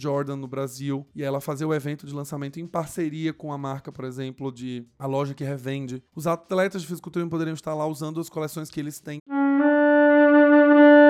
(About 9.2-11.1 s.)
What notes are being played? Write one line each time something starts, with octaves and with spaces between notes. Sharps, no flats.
C#4
D4
D4